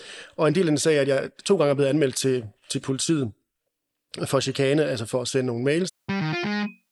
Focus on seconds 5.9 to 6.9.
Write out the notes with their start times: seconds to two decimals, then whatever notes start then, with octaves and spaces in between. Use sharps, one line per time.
6.09 G3
6.21 D#3
6.33 F4
6.44 G#3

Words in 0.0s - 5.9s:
og en del af den sag er, at jeg to gange er blevet anmeldt til, til politiet for chikane, altså for at sende nogle mails.